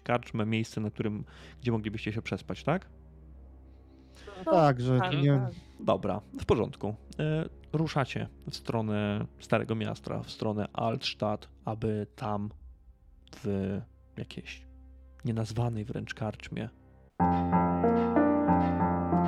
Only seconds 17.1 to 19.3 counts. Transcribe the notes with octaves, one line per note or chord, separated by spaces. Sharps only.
F2
F2
A#3
D4
F2
F2
F3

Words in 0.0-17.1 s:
karczmę, miejsce, na którym, gdzie moglibyście się przespać, tak? No tak, że Tak, nie... tak. Dobra, w porządku. E, ruszacie w stronę Starego Miasta, w stronę Altstadt, aby tam w jakiejś nienazwanej wręcz karczmie